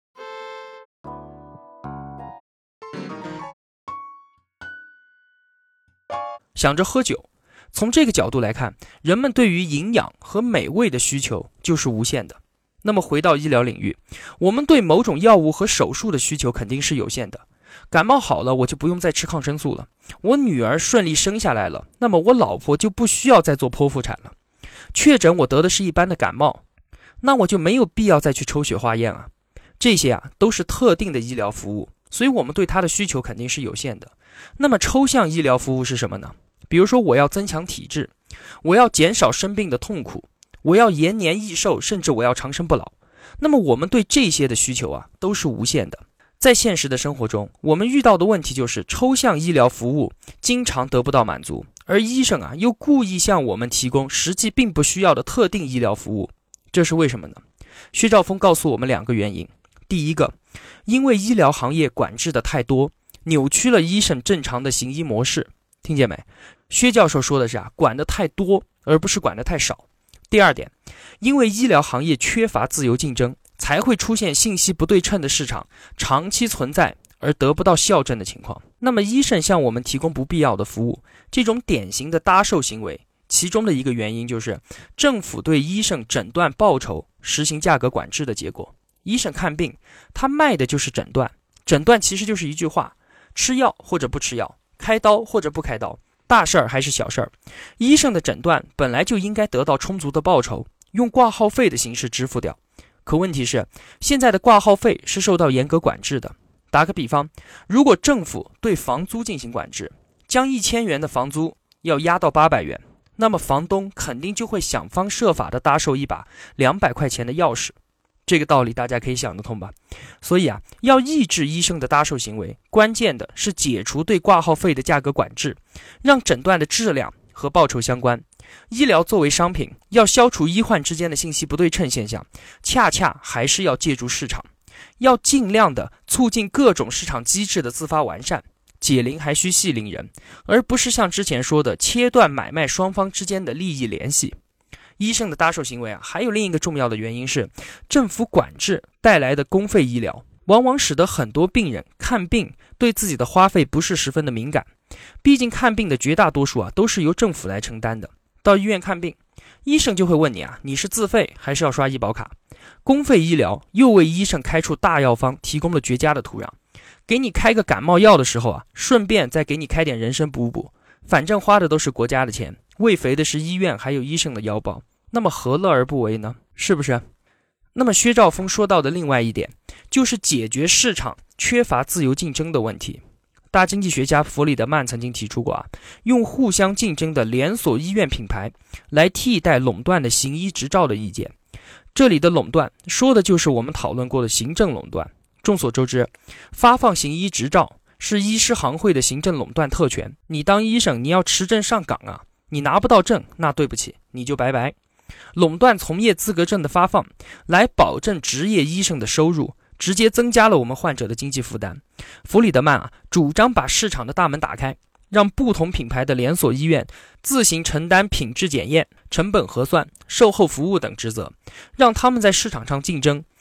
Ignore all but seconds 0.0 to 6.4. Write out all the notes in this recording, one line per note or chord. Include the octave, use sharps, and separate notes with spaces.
A4 C5
D2 B3 D4 E4
C#2 F#5
F5 G#5 A#5
A4 C6
D3 F#3 G3 A#3 C4
A2 G3 D#4 A#4 C#6 D#6
B1 D#3 F3 D#4 A#5
C#5 G#5 A5 B5 C#6
C#6
F#6
D5 F5 G#5 C#6